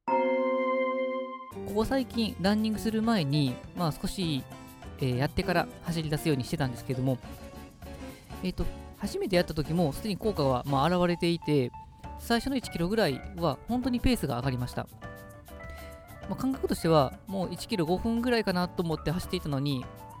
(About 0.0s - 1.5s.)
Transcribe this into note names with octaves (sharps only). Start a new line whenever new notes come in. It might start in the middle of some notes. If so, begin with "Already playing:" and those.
B3 C4 F#4 C5 A#5 C6